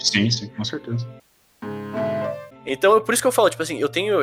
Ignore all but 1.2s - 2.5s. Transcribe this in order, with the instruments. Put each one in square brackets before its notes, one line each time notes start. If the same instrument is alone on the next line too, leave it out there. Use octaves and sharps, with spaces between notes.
[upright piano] G#2 C#3
[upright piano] G#2 B2 D3 [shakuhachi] E5
[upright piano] C5 D5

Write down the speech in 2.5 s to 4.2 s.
Então, é por isso que eu falo, tipo assim, eu tenho.